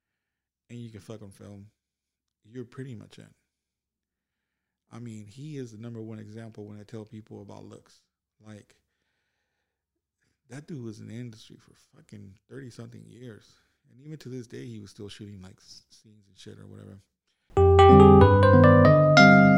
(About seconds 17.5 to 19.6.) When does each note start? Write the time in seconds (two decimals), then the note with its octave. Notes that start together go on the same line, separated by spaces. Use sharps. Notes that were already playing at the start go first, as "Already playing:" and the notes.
17.57 F2 G4
17.79 G4
17.89 D3 G3 C4
18.00 G#4
18.21 G2 B4
18.43 C5
18.53 D#3 B3
18.64 D5
18.85 D3 D#5
19.17 G3 C4 F5